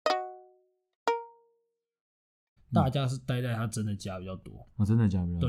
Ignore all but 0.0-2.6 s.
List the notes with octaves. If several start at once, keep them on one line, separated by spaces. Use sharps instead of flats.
F#4 D#5
A#4